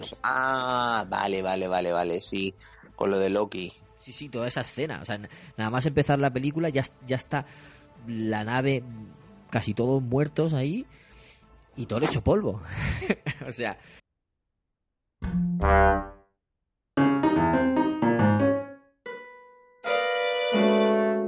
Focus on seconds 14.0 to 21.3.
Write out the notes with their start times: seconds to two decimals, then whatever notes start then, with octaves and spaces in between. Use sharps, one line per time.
15.22 E3 F3
15.61 D1 G2
16.97 C#3
17.23 D#4
17.36 E2
17.53 C4
17.76 D#4
18.02 A#2
18.19 G#2
18.40 C#4
19.06 B4
19.84 A#4 B4 D5 D#5 F5
20.53 G#3 A3 C#4 F#4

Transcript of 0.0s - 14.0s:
eso. Ah, vale, vale, vale, vale, sí. Con lo de Loki. Sí, sí, toda esa escena. O sea, nada más empezar la película ya, ya está la nave, casi todos muertos ahí y Thor hecho polvo. o sea,